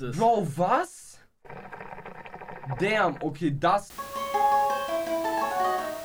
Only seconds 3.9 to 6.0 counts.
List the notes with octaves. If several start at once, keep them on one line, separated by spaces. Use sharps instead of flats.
C#5
C#5 C6
G#4
C#5
C5
E4
E4
A4 A5
C#5 G#5
F#5
F#4 D#5
D#4 E5